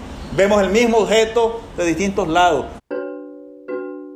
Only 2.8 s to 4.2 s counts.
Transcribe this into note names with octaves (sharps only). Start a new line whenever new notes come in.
D4 F#4 B4 C#5
D4 F#4 B4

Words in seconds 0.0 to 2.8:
Vemos el mismo objeto de distintos lados.